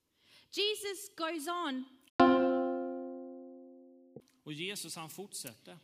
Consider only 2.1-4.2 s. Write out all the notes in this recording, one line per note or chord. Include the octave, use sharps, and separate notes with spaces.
C4 F4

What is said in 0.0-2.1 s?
Jesus goes on.